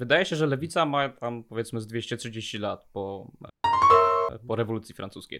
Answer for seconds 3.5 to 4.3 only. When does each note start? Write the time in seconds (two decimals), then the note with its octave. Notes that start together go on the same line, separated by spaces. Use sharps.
3.64 A#5
3.73 C6
3.82 C#6
3.90 A#4 C#5 E5 C6 E6